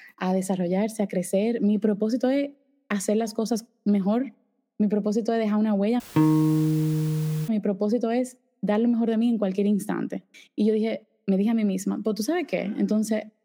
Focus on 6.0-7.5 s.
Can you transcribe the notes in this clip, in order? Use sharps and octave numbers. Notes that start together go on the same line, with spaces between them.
D#3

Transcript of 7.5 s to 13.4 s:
Mi propósito es dar lo mejor de mí en cualquier instante. Y yo dije, me dije a mí misma, pues tú sabes qué, entonces